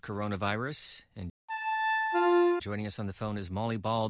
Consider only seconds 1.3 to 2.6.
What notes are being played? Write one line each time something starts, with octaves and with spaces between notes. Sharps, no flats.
A5
F4